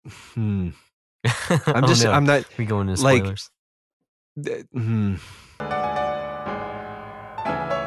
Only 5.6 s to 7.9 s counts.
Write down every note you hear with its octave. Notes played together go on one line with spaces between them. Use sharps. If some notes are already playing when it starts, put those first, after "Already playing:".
Already playing: D2 D3 G#3 B4 D5
D5 F#5
G#5
D5 F#5
A1 G#2 G#3
A5
D2 C#3 E3 E5 G#5
C#5 E5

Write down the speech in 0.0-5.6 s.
hmm, i'm Oh, just no. i'm not we going into like- spoilers. th- hmm.